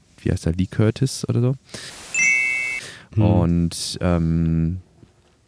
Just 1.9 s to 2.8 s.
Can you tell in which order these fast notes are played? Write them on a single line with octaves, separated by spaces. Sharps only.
E7 C7 C#7